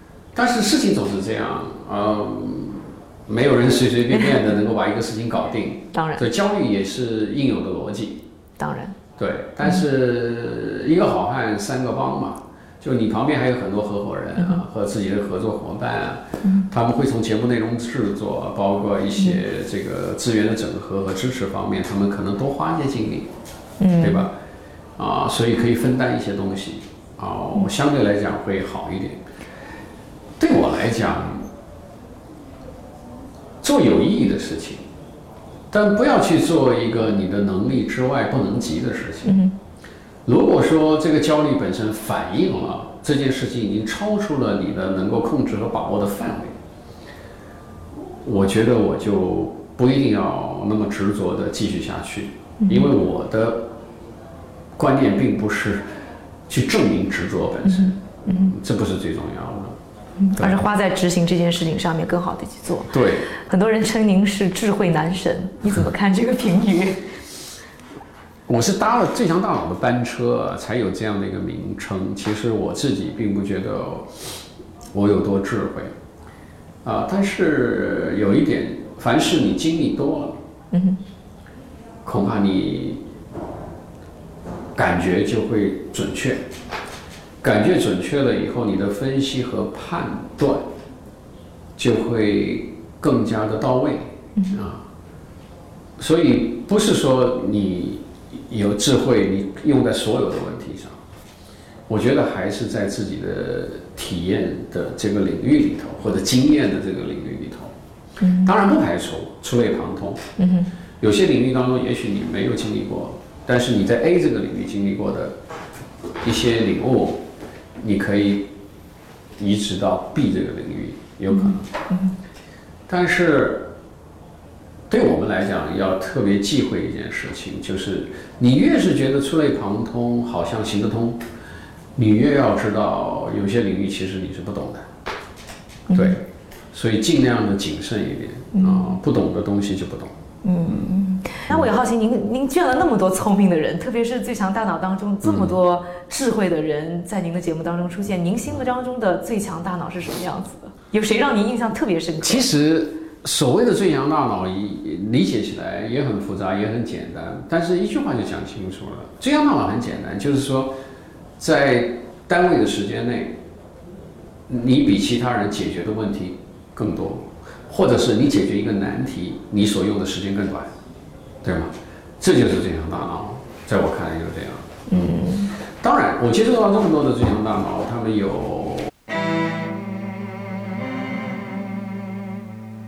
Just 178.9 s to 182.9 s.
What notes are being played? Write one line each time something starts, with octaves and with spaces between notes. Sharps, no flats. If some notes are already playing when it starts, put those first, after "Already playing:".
A2 E3 G3 E4
C3 C4
A2 G3